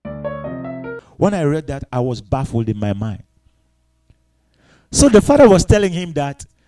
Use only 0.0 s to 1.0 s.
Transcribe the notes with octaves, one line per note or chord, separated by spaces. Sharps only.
D2 D5
C#5
C3 F3 D#5
E5
A#4